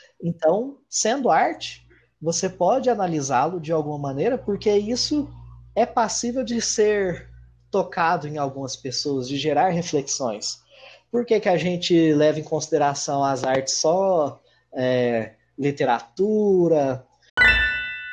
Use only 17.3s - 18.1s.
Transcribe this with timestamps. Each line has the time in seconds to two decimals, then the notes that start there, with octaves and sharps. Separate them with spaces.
17.37 F#6
17.41 B6
17.44 A6
17.48 E7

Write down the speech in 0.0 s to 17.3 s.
Então, sendo arte, você pode analisá-lo de alguma maneira, porque isso é passível de ser tocado em algumas pessoas, de gerar reflexões. Por que, que a gente leva em consideração as artes só é, literatura,